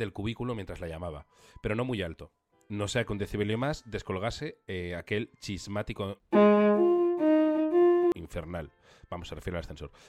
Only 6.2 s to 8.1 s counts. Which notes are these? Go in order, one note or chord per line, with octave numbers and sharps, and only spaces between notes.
G#3
F4
D#4
F4